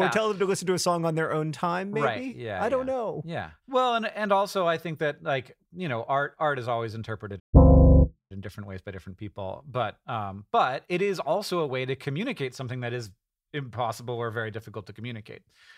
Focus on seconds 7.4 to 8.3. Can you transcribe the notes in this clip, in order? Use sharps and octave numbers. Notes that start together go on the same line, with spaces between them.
F#1 C#2 E3 C4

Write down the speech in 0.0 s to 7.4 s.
or tell them to listen to a song on their own time maybe Right, yeah, i don't yeah. know Yeah. Well, and and also I think that like, you know, art art is always interpreted